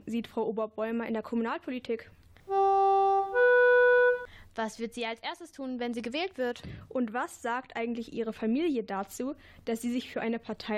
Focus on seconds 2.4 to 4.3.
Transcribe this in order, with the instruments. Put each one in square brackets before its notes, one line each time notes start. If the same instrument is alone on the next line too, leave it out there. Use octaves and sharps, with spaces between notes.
[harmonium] G4
B4